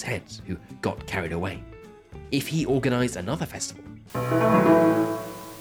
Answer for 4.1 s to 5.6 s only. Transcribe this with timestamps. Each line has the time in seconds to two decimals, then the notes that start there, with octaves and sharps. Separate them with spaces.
4.15 B1
4.31 E3
4.41 A3
4.49 A2 F#3
4.66 A2 E3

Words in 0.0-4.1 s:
head, who got carried away? If he organised another festival,